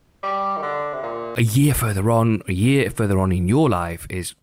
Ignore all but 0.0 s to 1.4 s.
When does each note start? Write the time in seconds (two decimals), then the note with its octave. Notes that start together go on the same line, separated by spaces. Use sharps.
0.23 G3
0.57 D#3
0.63 D3
0.94 C3
1.03 A#2